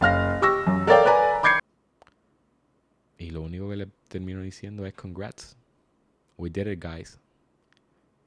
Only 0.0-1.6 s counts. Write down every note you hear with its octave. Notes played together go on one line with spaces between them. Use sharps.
F#1 F5 F6 A#6
G4 C#6 E6 A#6
F#2
A4 A#4 C#5 D5 F5 G5
B4 D5 G#5 A#5
B5 D6 G6 G#6 C7 C#7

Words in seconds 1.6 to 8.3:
Y lo único que le termino diciendo es congrats. We did it, guys.